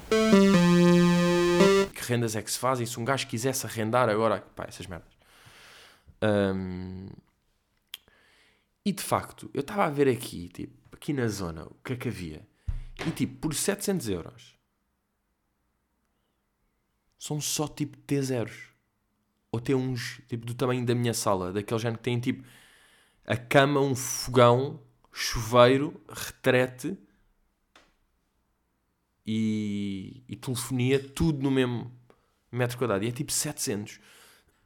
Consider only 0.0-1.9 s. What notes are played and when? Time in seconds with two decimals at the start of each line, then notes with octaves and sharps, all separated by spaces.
0.12 A3
0.32 G3
0.54 F3
1.60 G3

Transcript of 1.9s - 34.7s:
que rendas é que se fazem, se um gajo quisesse arrendar agora, pá, essas merdas. Um, e de facto, eu estava a ver aqui, tipo, aqui na zona, o que é que havia, e tipo, por 700 euros, são só tipo T0s, ou T1s, tipo, do tamanho da minha sala, daquele género que tem tipo, a cama, um fogão, chuveiro, retrete, e, e telefonia, tudo no mesmo metro quadrado. E é tipo 700.